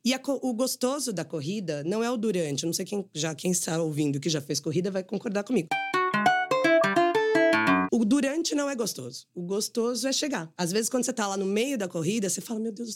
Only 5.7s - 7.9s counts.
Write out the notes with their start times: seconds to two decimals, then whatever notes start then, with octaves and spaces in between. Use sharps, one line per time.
5.71 G5
5.94 F#4
6.14 G#3
6.26 F#5
6.51 C5
6.64 E4
6.84 G3
6.96 F4
7.15 A4
7.35 E4
7.53 A2
7.67 F#2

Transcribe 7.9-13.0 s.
O durante não é gostoso. O gostoso é chegar. Às vezes quando você tá lá no meio da corrida, você fala: "Meu Deus do